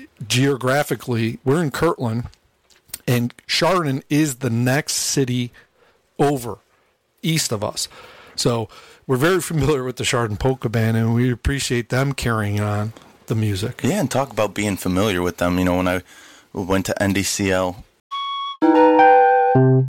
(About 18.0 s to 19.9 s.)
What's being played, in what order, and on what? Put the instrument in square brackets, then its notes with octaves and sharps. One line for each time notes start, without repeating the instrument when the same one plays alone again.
[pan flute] C#6
[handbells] D#4 B4 G5 [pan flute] E4
[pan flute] B4 [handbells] A5 A#5
[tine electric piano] G5 [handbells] A5 G6
[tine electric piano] C3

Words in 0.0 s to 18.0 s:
geographically, we're in Kirtland, and Chardon is the next city over east of us. So we're very familiar with the Chardon Polka Band, and we appreciate them carrying on the music. Yeah, and talk about being familiar with them. You know, when I went to NDCL